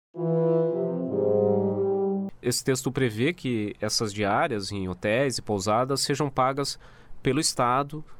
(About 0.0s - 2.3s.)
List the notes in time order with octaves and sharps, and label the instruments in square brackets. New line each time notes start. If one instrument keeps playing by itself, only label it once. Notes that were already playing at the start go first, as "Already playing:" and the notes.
[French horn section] E3 F4
C3 F3
G#2 G3
G3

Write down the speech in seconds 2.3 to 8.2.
Esse texto prevê que essas diárias em hotéis e pousadas sejam pagas pelo estado